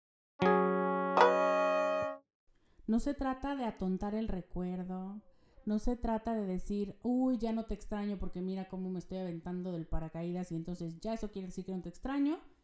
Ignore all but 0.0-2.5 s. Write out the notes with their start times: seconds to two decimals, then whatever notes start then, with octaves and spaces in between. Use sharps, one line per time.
0.42 F#3 C#4 G#4
1.17 F#4 B4 D#5